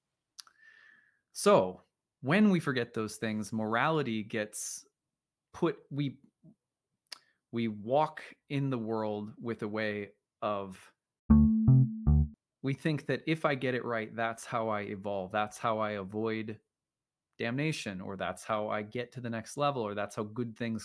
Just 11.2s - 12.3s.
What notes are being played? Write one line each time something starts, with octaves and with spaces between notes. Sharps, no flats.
D2 A3
C3
D2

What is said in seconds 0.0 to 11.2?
so when we forget those things morality gets put we we walk in the world with a way of